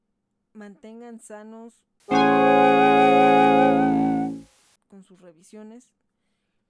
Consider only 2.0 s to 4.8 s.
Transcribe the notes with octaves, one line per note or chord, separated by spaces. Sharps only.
A1 G#4 C5 C#5 F#5 G#5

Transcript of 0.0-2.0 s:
mantengan sanos,